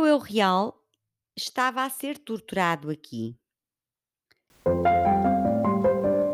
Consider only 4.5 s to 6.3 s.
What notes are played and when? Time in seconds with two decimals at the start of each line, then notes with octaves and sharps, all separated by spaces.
4.66 F2 C5
4.85 F2 F5
5.05 G3 G5
5.24 C4 F5
5.45 A2 D5
5.64 G3 C6
5.84 G3 C5
6.04 D4 D5